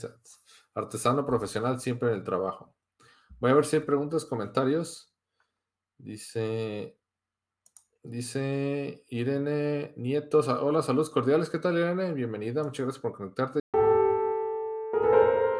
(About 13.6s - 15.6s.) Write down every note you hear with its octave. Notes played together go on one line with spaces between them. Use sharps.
G4 A4
G#4 A#4
A4 B4
A#4 C5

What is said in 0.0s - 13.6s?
Artesano profesional siempre en el trabajo. Voy a ver si hay preguntas, comentarios. Dice, Dice Irene Nietos, hola, saludos cordiales, ¿qué tal Irene? Bienvenida, muchas gracias por conectarte.